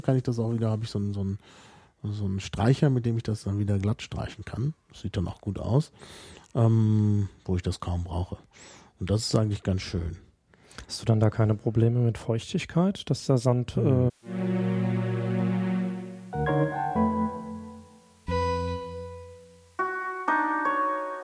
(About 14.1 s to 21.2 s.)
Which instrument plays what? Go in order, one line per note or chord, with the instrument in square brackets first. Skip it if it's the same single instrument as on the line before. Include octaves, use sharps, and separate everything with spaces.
[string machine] A#2 F#3
[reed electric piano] D2 D3 A#4 F#5
D3 D#4 A#4 C#5 C6 G#6
F#5 G5 A5
F2 A3 B4 B5
[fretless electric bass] F2 [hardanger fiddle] B4
[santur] F#4
D4 D#4
C#5